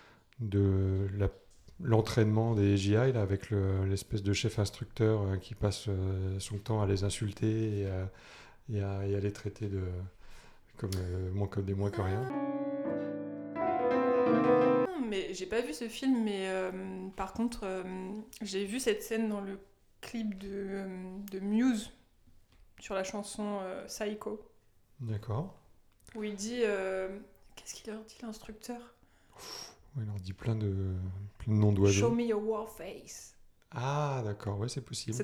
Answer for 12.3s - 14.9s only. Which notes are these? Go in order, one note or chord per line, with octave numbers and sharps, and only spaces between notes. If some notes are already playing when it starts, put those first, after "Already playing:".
Already playing: C3 C#4 D4
A2 E3 D4
E4
F#4
F4
B3
C4
B3
B3
C3 D#3 A#3
C4
B3
C4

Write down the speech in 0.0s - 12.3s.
de la- l'entraînement des GI, là, avec le- l'espèce de chef instructeur euh, qui passe euh, son temps à les insulter et à, et à- et à les traiter de... Comme, euh, moins comme des moins que rien.